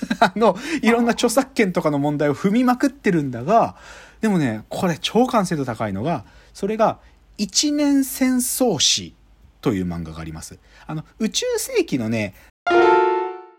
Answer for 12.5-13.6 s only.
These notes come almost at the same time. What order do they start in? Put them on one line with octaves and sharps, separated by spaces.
F5 F4 A#4 F#4 A4